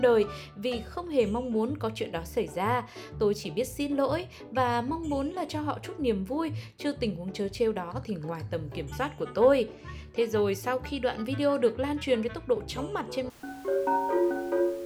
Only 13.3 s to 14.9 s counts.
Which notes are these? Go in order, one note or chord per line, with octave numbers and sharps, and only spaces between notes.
C#4
G4 C#5
C#4 A#5
F4 A4 C#5
C#4
F4 A4 C#5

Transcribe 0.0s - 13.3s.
đời vì không hề mong muốn có chuyện đó xảy ra. Tôi chỉ biết xin lỗi và mong muốn là cho họ chút niềm vui, chứ tình huống chớ trêu đó thì ngoài tầm kiểm soát của tôi. Thế rồi sau khi đoạn video được lan truyền với tốc độ chóng mặt trên